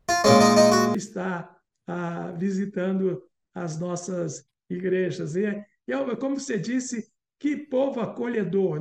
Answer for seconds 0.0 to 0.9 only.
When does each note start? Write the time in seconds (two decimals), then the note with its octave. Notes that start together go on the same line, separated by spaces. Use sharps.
0.09 F4
0.24 A#2 G#3 C#4
0.41 D#4
0.56 D#4
0.72 F#4